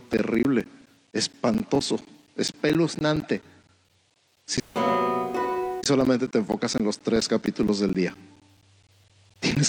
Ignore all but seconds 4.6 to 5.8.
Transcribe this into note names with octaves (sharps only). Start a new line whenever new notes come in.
C3 F#3 A#3 B3
F#4 B4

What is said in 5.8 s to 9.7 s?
solamente te enfocas en los tres capítulos del día. Tienes